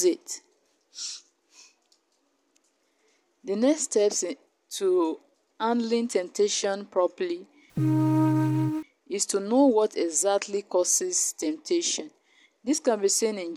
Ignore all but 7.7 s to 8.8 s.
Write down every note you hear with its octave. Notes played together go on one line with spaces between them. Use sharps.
C3 D#4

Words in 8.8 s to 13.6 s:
is to know what exactly causes temptation. This can be seen in